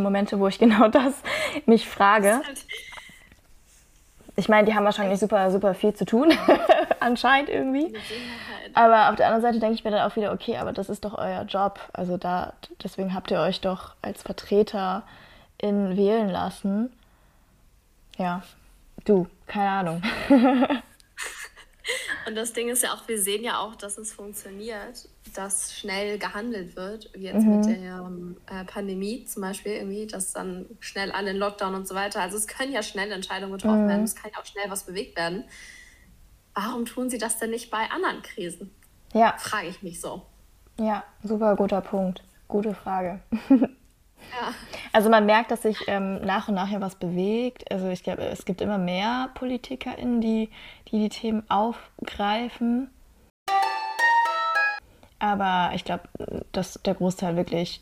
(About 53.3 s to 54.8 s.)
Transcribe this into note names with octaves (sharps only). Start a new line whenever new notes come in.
G4
A5
A#5
E5
G#5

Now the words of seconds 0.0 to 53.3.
Momente, wo ich genau das mich frage. Ich meine, die haben wahrscheinlich super, super viel zu tun, anscheinend irgendwie. Aber auf der anderen Seite denke ich mir dann auch wieder, okay, aber das ist doch euer Job. Also da, deswegen habt ihr euch doch als Vertreter in wählen lassen. Ja, du, keine Ahnung. Und das Ding ist ja auch, wir sehen ja auch, dass es funktioniert, dass schnell gehandelt wird, wie jetzt mhm. mit der äh, Pandemie zum Beispiel, irgendwie, dass dann schnell alle in Lockdown und so weiter. Also es können ja schnell Entscheidungen getroffen mhm. werden, es kann ja auch schnell was bewegt werden. Warum tun sie das denn nicht bei anderen Krisen? Ja. Frage ich mich so. Ja, super guter Punkt. Gute Frage. Ja. Also man merkt, dass sich ähm, nach und nach ja was bewegt. Also ich glaube, es gibt immer mehr PolitikerInnen, die, die die Themen aufgreifen.